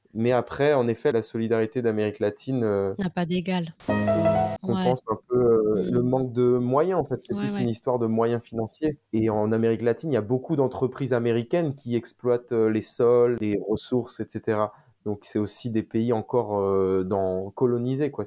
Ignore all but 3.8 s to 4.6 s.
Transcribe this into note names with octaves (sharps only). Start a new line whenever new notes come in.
G#2 D#5
E5
E3
E5
F#5